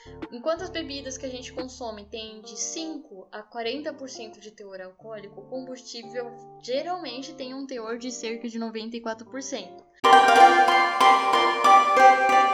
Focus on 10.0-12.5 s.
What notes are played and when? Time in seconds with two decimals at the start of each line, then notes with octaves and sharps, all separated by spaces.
10.04 G4 A#4 D5 C6
10.13 G5
10.28 F5
10.36 A#4 D5 G5
10.40 F4
10.68 F4 D5 C6
11.00 G4 A#4 D5 C6
11.33 F4 A#4 D5 C6
11.64 G4 D5 D6
11.96 G4 C5
12.29 G4 D5